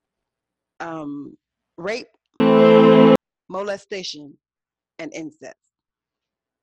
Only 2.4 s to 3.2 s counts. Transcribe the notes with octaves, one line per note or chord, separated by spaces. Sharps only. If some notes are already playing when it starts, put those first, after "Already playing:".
Already playing: E3 A3 C4
C5